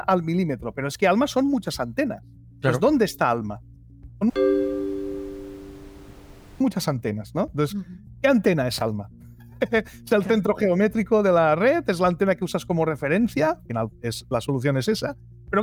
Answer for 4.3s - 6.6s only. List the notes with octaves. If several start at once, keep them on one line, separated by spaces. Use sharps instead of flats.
D4 G4 C5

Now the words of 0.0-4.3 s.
al milímetro, pero es que Alma son muchas antenas. Pues, ¿dónde está Alma? Son